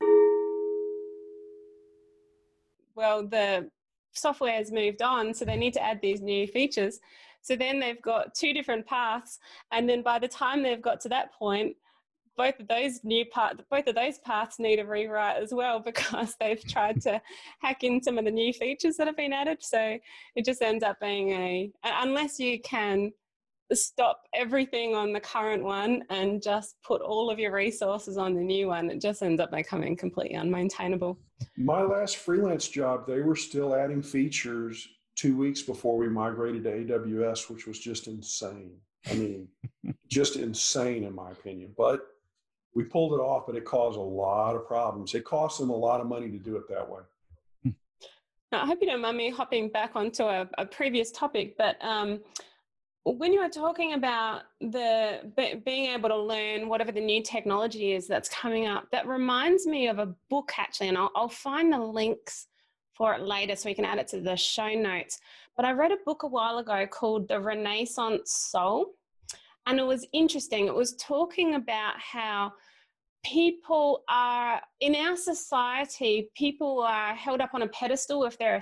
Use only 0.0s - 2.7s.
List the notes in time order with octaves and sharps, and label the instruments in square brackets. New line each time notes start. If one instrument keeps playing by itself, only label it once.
[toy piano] E4 F4 G#4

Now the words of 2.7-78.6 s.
well, the software has moved on, so they need to add these new features. So then they've got two different paths, and then by the time they've got to that point, both of those new part, both of those paths need a rewrite as well because they've tried to hack in some of the new features that have been added. So it just ends up being a unless you can stop everything on the current one and just put all of your resources on the new one, it just ends up becoming completely unmaintainable. My last freelance job, they were still adding features two weeks before we migrated to AWS, which was just insane. I mean, just insane in my opinion. But we pulled it off, but it caused a lot of problems. It cost them a lot of money to do it that way. Now, I hope you don't mind me hopping back onto a, a previous topic, but um, when you were talking about the being able to learn whatever the new technology is that's coming up, that reminds me of a book actually, and I'll, I'll find the links for it later so we can add it to the show notes. But I read a book a while ago called The Renaissance Soul. And it was interesting. It was talking about how people are, in our society, people are held up on a pedestal if they're a